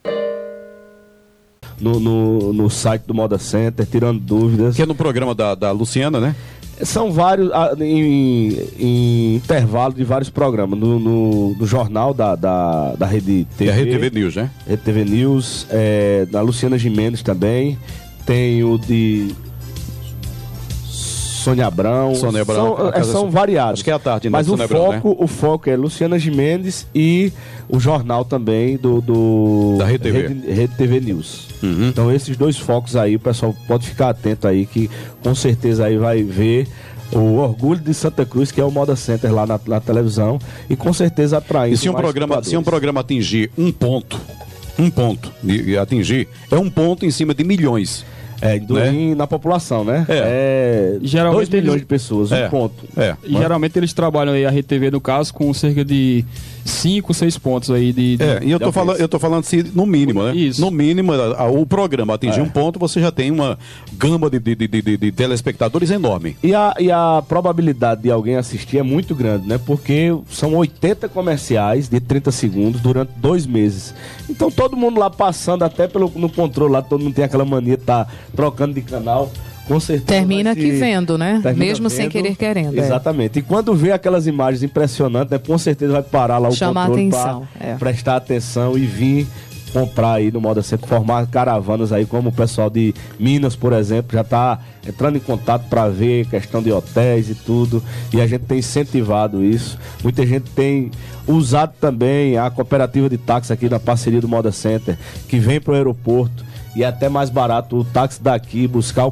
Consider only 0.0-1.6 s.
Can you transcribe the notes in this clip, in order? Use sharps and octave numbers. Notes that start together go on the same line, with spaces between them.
G#3 A#4 D5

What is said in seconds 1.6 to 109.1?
no, no, no site do Moda Center, tirando dúvidas. Que é no programa da, da Luciana, né? São vários, em, em intervalo de vários programas. No, no, no jornal da, da, da Rede TV. É a Rede TV News, né? Rede TV News, é, da Luciana Gimenez também. Tem o de Sônia Abrão. Sônia Abrão. São, é, são variados. Acho que é a tarde, né? Mas o foco, né? o foco é Luciana Gimenez e o jornal também do, do da Rede TV, Rede, Rede TV News. Uhum. Então esses dois focos aí, o pessoal pode ficar atento aí que com certeza aí vai ver o orgulho de Santa Cruz, que é o Moda Center lá na, na televisão, e com certeza atraindo. E se um programa, se um programa atingir um ponto, um ponto e atingir, é um ponto em cima de milhões. É, do, né? em, na população, né? É. é geralmente 2 milhões eles... de pessoas, é. um ponto. É. E geralmente eles trabalham aí a Rede TV, no caso, com cerca de 5, 6 pontos aí de. de é, e eu tô, falando, eu tô falando assim, no mínimo, né? Isso. No mínimo, a, a, o programa atingir é. um ponto, você já tem uma gama de, de, de, de, de telespectadores enorme. E a, e a probabilidade de alguém assistir é muito grande, né? Porque são 80 comerciais de 30 segundos durante dois meses. Então todo mundo lá passando, até pelo, no controle lá, todo mundo tem aquela mania de estar tá trocando de canal com certeza. Termina aqui vendo, né? Mesmo vendo, sem querer querendo. É. Exatamente. É. E quando vê aquelas imagens impressionantes, né, com certeza vai parar lá o Chama controle para é. prestar atenção e vir comprar aí no Moda Center, formar caravanas aí, como o pessoal de Minas, por exemplo, já está entrando em contato para ver questão de hotéis e tudo, e a gente tem incentivado isso. Muita gente tem usado também a cooperativa de táxi aqui na parceria do Moda Center, que vem para o aeroporto e é até mais barato o táxi daqui, buscar o